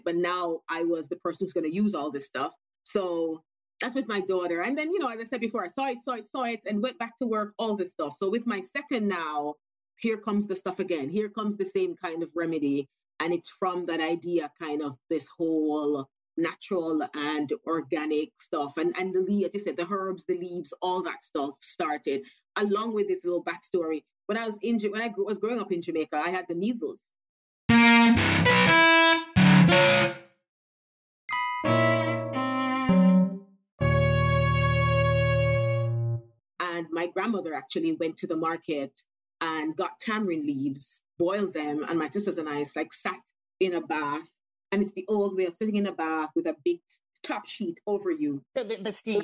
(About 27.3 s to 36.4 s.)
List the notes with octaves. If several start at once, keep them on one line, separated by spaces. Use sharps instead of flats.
A#3
G2 E3
F#3 B4
E4
D3 F#3
F4 C#5
B5 D#6 C7
A#2 D#4 E4 C#5
C4
F#3 G3
D#2 A#2 C#5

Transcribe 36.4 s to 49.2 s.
And my grandmother actually went to the market and got tamarind leaves, boiled them, and my sisters and I like sat in a bath. And it's the old way of sitting in a bath with a big top sheet over you, The, the, the steam.